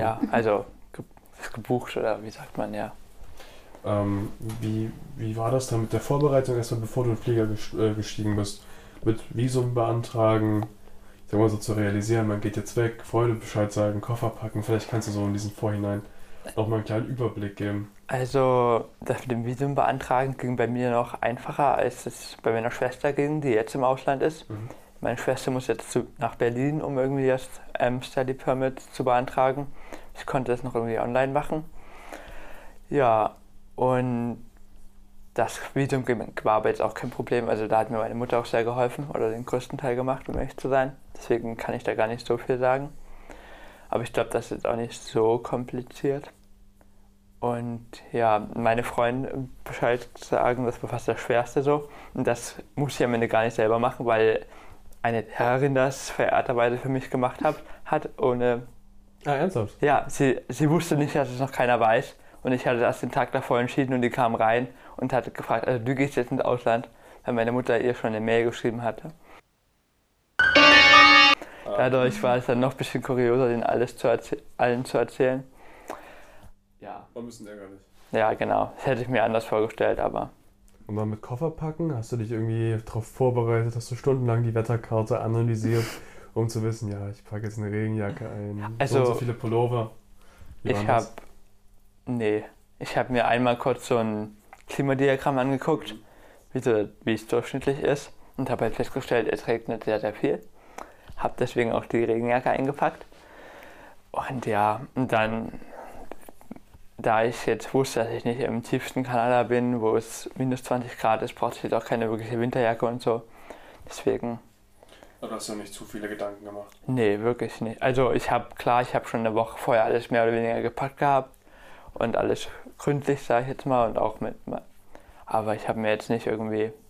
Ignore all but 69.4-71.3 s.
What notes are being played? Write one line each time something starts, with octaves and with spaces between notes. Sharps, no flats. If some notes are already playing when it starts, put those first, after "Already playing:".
F#6 G6
C#4 D4
A6 A#6 F7
D6 D#6 A#6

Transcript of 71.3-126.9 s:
Dadurch war es dann noch ein bisschen kurioser, denen alles zu allen zu erzählen. Ja. War ein bisschen ärgerlich. Ja, genau. Das hätte ich mir anders vorgestellt, aber Und dann mit Koffer packen, hast du dich irgendwie darauf vorbereitet, hast du stundenlang die Wetterkarte analysiert, um zu wissen, ja, ich packe jetzt eine Regenjacke ein, Also- so, und so viele Pullover. Wie ich habe. Nee. Ich habe mir einmal kurz so ein Klimadiagramm angeguckt, wie, so, wie es durchschnittlich ist. Und habe halt festgestellt, es regnet sehr, sehr viel. Habe deswegen auch die Regenjacke eingepackt. Und ja, und dann, da ich jetzt wusste, dass ich nicht im tiefsten Kanada bin, wo es minus 20 Grad ist, brauchte ich jetzt auch keine wirkliche Winterjacke und so. Deswegen Aber du hast ja nicht zu viele Gedanken gemacht. Nee, wirklich nicht. Also ich habe, klar, ich habe schon eine Woche vorher alles mehr oder weniger gepackt gehabt und alles gründlich, sage ich jetzt mal, und auch mit, aber ich habe mir jetzt nicht irgendwie